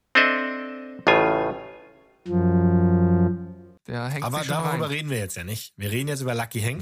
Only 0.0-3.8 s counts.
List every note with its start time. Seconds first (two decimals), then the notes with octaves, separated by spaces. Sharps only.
0.15 C4 D4 A4 D#5 E5
1.07 A1 A2 C#3 F4 G#5
2.28 F#2 F3